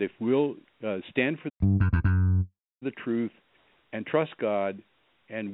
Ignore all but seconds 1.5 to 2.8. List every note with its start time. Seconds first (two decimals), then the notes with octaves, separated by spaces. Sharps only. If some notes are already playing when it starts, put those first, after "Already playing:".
1.62 G2
1.80 F#2
1.93 E2
2.04 F#2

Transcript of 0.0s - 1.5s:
if we'll uh, stand for